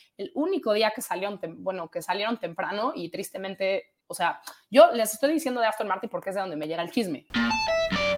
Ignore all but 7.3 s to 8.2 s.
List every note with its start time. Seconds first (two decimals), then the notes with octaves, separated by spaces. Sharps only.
7.36 A#2
7.51 A5
7.68 E5
7.92 F#2 D5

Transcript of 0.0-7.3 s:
El único día que salieron, bueno, que salieron temprano y tristemente, o sea, yo les estoy diciendo de Aston Martin porque es de donde me llega el chisme.